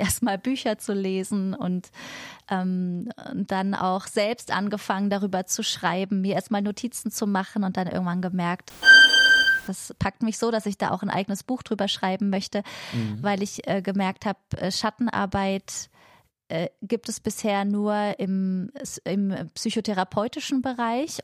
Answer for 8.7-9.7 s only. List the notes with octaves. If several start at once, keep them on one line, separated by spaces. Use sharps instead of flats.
G6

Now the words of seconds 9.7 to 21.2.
das packt mich so, dass ich da auch ein eigenes Buch drüber schreiben möchte, mhm. weil ich äh, gemerkt habe, äh, Schattenarbeit äh, gibt es bisher nur im, im psychotherapeutischen Bereich